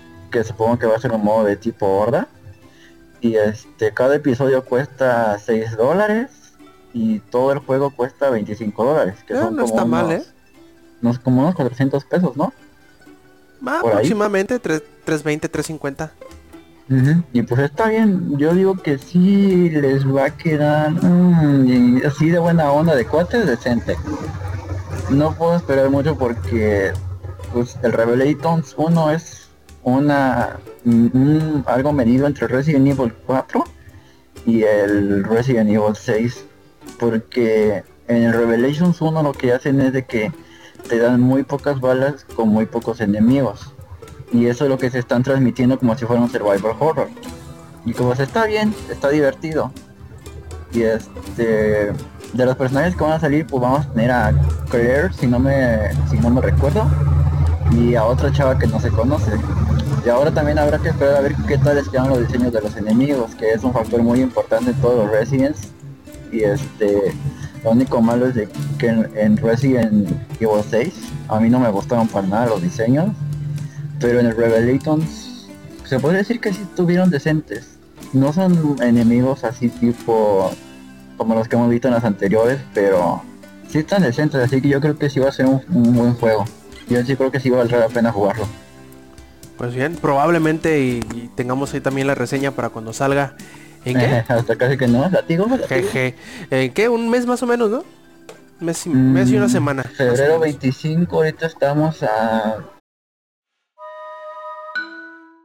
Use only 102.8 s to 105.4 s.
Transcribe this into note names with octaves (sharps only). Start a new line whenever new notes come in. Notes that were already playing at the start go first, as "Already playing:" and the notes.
D#5 B5 D#6
E4 F#6